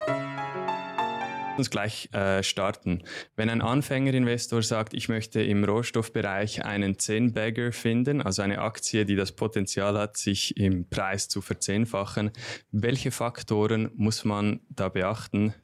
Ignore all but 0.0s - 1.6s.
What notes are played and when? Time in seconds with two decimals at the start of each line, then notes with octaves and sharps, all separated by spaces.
0.01 D#5
0.07 C#3 E5
0.38 G#5
0.54 F#3
0.68 A5
0.98 A#3 A5
1.21 G5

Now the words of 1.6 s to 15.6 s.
uns gleich äh, starten. Wenn ein Anfängerinvestor sagt, ich möchte im Rohstoffbereich einen 10-Bagger finden, also eine Aktie, die das Potenzial hat, sich im Preis zu verzehnfachen, welche Faktoren muss man da beachten,